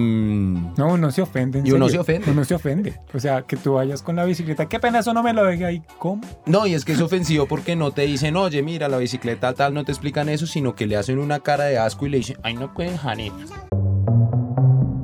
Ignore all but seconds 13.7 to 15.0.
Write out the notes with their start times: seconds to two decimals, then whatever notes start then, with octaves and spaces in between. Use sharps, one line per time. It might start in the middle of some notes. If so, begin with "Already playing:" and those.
13.72 G2
14.07 A#2
14.33 B2
14.57 C3
14.82 D#1